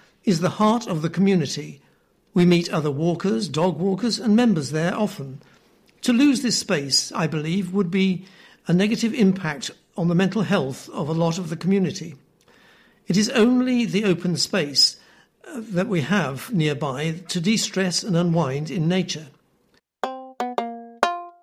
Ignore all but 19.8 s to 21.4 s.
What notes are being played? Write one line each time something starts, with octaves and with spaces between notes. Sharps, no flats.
C4
B3
A#3
F4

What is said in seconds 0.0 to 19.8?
is the heart of the community. We meet other walkers, dog walkers, and members there often. To lose this space, I believe, would be a negative impact on the mental health of a lot of the community. It is only the open space uh, that we have nearby to de stress and unwind in nature.